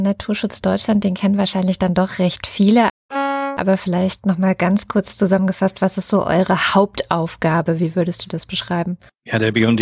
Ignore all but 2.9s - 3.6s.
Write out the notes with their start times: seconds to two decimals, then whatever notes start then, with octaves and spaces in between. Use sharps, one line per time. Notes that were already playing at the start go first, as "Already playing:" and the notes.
3.12 C#4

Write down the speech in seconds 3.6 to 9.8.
aber vielleicht noch mal ganz kurz zusammengefasst, was ist so eure Hauptaufgabe? Wie würdest du das beschreiben? Ja, der BUND